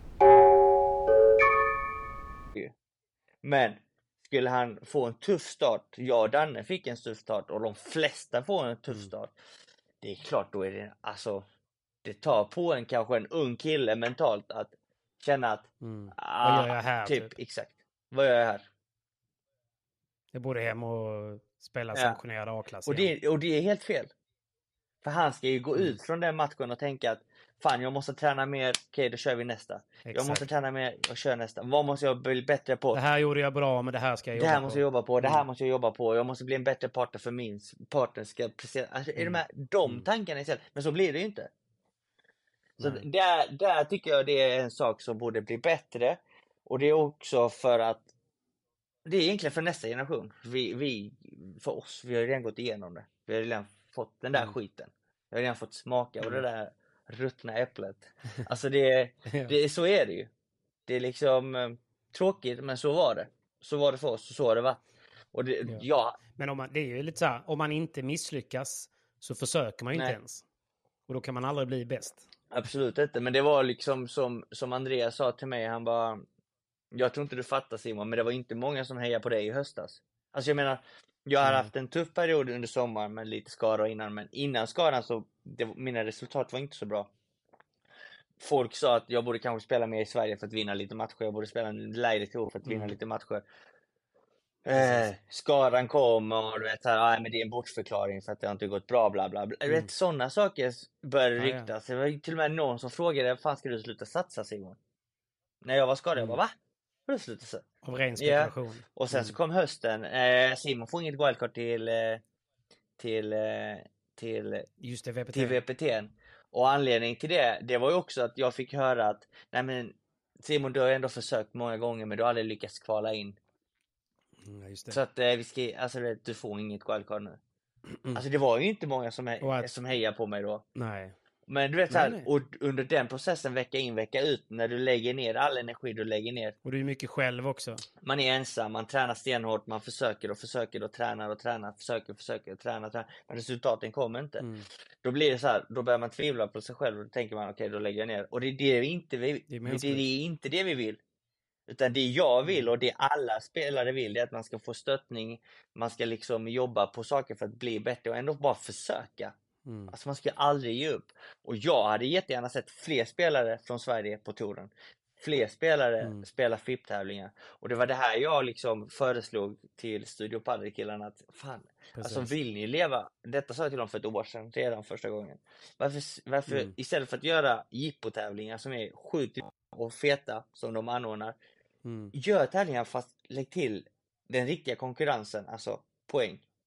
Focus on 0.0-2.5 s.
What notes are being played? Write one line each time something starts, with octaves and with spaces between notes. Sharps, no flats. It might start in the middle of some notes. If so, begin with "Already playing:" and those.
G4 C#5 F#5 G#5
A4 C#5
C#6 D#6 A6 C#7 D7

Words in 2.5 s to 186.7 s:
ju. Men skulle han få en tuff start, jag och Danne fick en tuff start och de flesta får en tuff mm. start. Det är klart, då är det alltså det tar på en kanske en ung kille mentalt att känna att mm. ah, Vad gör jag här? Typ, typ, exakt. Vad gör jag här? Jag borde hem och spela ja. sanktionerad A-klass och det, och det är helt fel. För han ska ju gå mm. ut från den matchen och tänka att fan jag måste träna mer, okej okay, då kör vi nästa. Exakt. Jag måste träna mer, och kör nästa. Vad måste jag bli bättre på? Det här gjorde jag bra men det här ska jag jobba på. Det här måste jag jobba på, det här mm. måste jag jobba på. Jag måste bli en bättre partner för min partner ska prestera. Alltså, är mm. de här, de mm. tankarna istället? Men så blir det ju inte. Så där, där tycker jag det är en sak som borde bli bättre. Och det är också för att det är egentligen för nästa generation. Vi, vi, för oss, vi har redan gått igenom det. Vi har redan fått den där mm. skiten. Vi har redan fått smaka mm. av det mm. där ruttna äpplet. Alltså det, det, så är det ju. Det är liksom eh, tråkigt, men så var det. Så var det för oss och så har det varit. Och det, ja. ja. Men om man, det är ju lite så här, om man inte misslyckas så försöker man ju inte ens. Och då kan man aldrig bli bäst. Absolut inte, men det var liksom som, som Andreas sa till mig, han bara Jag tror inte du fattar Simon, men det var inte många som hejade på dig i höstas. Alltså jag menar, jag har haft en tuff period under sommaren med lite skador innan, men innan skadan så, det, mina resultat var inte så bra. Folk sa att jag borde kanske spela mer i Sverige för att vinna lite matcher, jag borde spela en lägre tour för att vinna mm. lite matcher. Eh, skadan kom och du vet, här, men det är en bortförklaring för att det har inte gått bra, bla bla bla. Mm. Du vet, sådana saker började ja, ryktas. Ja. Det var till och med någon som frågade, fan ska du sluta satsa Simon? När jag var skadad, mm. jag bara va? Vadå sluta satsa? Av ren spekulation. Ja. Och sen mm. så kom hösten, eh, Simon får inget wildcard till, eh, till, eh, till, Just det, VPT. till VPT. Och anledningen till det, det var ju också att jag fick höra att, nej men Simon du har ändå försökt många gånger men du har aldrig lyckats kvala in. Mm, så att eh, vi ska, alltså du får inget wildcard nu. Mm. Alltså det var ju inte många som, he som hejade på mig då. Nej. Men du vet såhär, och under den processen vecka in vecka ut när du lägger ner all energi du lägger ner. Och du är mycket själv också. Man är ensam, man tränar stenhårt, man försöker och försöker och tränar och tränar, försöker och försöker och tränar, tränar. Men resultaten kommer inte. Mm. Då blir det så här, då börjar man tvivla på sig själv och då tänker man okej, okay, då lägger jag ner. Och det är det vi inte vill. Det är, det är inte det vi vill. Utan det jag vill och det alla spelare vill, det är att man ska få stöttning, man ska liksom jobba på saker för att bli bättre och ändå bara försöka. Mm. Alltså man ska aldrig ge upp. Och jag hade jättegärna sett fler spelare från Sverige på touren. Fler spelare mm. spela FIP-tävlingar. Och det var det här jag liksom föreslog till Studio Padel-killarna att fan, Precis. alltså vill ni leva, detta sa jag till dem för ett år sedan redan första gången. Varför, varför mm. istället för att göra jippo-tävlingar som är sjukt och feta som de anordnar, mm. gör tävlingar fast lägg till den riktiga konkurrensen, alltså poäng,